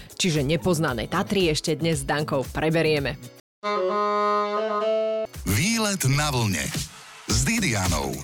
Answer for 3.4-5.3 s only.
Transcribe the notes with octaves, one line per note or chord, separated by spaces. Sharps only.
G#3
F#3
G#3
A3
G#3
A3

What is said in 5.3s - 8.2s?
Výlet na vlne s Didianou.